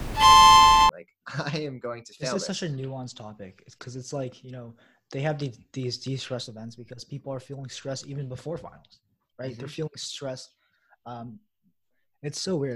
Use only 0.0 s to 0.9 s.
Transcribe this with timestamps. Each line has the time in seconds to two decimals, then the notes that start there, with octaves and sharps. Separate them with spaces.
0.16 A5 C6